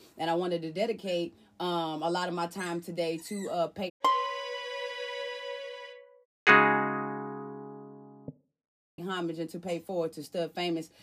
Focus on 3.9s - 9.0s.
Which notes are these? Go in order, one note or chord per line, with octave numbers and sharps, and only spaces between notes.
B4 C#5 B5 C6
C#3 G#3 D#4 F#4 G#4